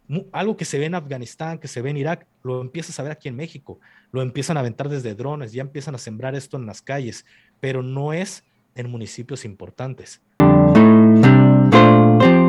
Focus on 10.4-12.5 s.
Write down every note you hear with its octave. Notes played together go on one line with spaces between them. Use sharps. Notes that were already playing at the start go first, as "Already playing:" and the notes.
Already playing: F2 D3 G3 D4 G4
A2 A3 D#4
C3 G3 D4
A#2 A3 D4 F4 C5
F3 C4 G4 C5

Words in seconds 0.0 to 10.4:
Algo que se ve en Afganistán, que se ve en Irak, lo empiezas a ver aquí en México. Lo empiezan a aventar desde drones, ya empiezan a sembrar esto en las calles, pero no es en municipios importantes,